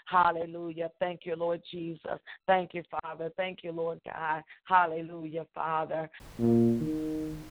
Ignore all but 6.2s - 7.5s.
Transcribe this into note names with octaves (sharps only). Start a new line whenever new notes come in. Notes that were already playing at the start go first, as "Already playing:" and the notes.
A#2
D#3